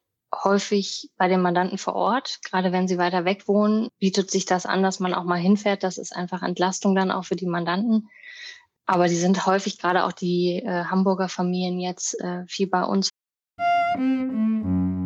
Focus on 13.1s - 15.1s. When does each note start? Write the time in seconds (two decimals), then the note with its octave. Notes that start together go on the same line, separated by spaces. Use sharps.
13.60 F5
13.98 C4
14.33 A3
14.65 F#2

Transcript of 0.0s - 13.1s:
häufig bei den Mandanten vor Ort. Gerade wenn sie weiter weg wohnen, bietet sich das an, dass man auch mal hinfährt. Das ist einfach Entlastung dann auch für die Mandanten. Aber die sind häufig gerade auch die äh, Hamburger Familien jetzt äh, viel bei uns